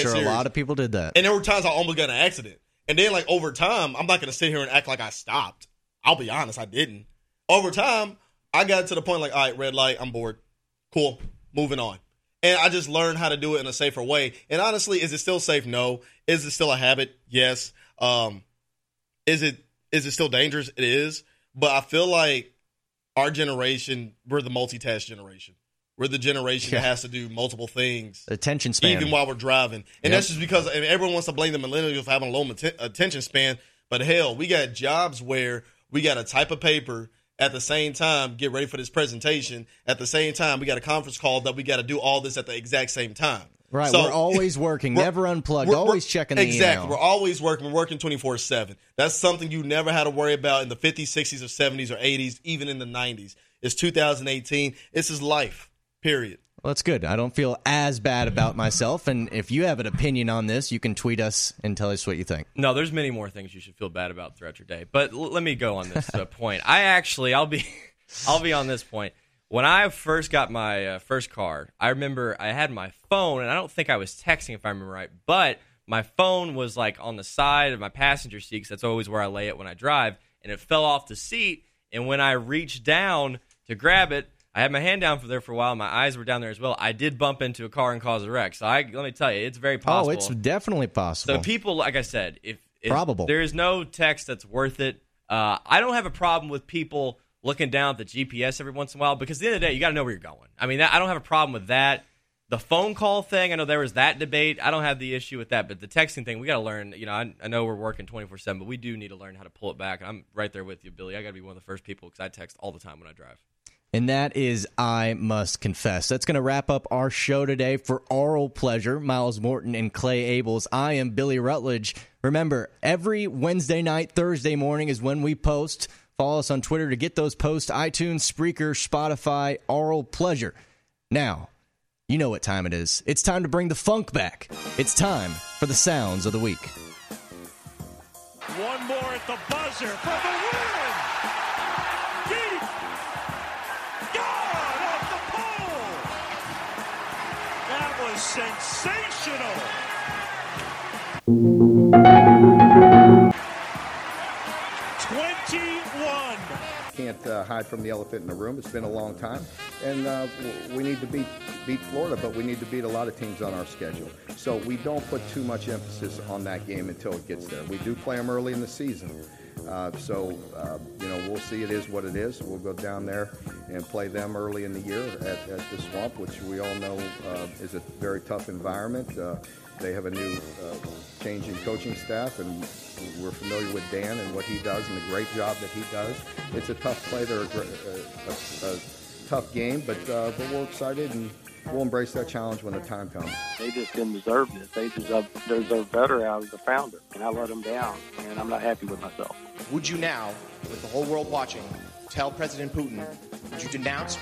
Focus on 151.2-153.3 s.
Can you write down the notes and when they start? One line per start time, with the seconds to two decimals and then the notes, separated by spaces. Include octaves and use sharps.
151.27 A#2
151.44 F3
151.60 A#2
151.78 F3
151.93 A#2 F5
152.05 F#5
152.09 F#3
152.15 G#5
152.26 A#2 G#5
152.43 F#3
152.59 A#2 G#5
152.71 G#5
152.76 F#3
152.81 F#5
152.92 A#2 F#5
153.09 F#3